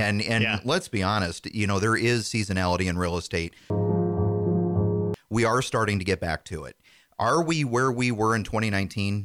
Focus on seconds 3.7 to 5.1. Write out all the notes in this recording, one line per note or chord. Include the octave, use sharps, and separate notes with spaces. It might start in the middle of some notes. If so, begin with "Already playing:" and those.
Already playing: G#2 F3 D#4
F3
G#2
F3
G#2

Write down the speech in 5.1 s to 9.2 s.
We are starting to get back to it. Are we where we were in 2019?